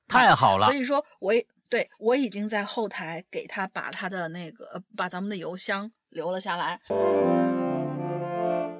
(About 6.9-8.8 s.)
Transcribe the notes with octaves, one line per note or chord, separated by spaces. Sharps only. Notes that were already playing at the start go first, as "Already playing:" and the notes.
Already playing: G2 G3 A3
F4
D4
F3 C4
D2
A3
C4
F3 D4
F4
A3
D4